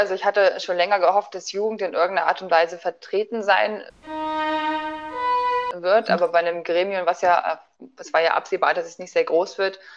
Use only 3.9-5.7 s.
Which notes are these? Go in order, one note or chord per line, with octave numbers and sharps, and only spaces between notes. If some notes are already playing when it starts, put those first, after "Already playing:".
D#4
B4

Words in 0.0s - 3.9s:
Also ich hatte schon länger gehofft, dass Jugend in irgendeiner Art und Weise vertreten sein